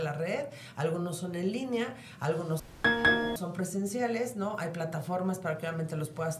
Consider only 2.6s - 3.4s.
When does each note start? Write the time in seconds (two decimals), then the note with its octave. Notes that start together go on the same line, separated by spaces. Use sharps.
2.84 A#3 G#6
3.05 A#3 G#6